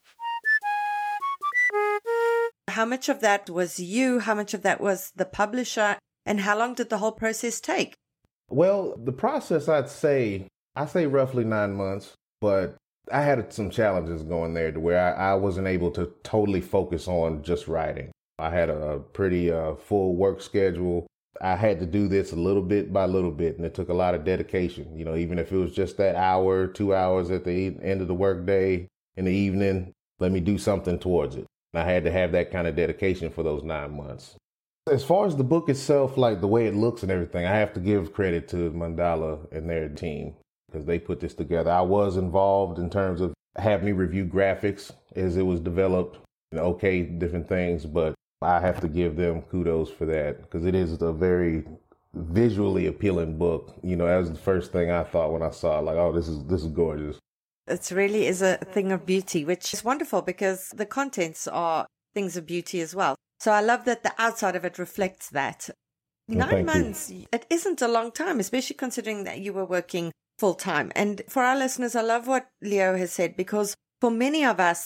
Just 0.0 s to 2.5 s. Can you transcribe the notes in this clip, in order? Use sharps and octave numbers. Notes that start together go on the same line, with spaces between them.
A#5
A6
G#5
C#6
D6
B6
G#4
A#4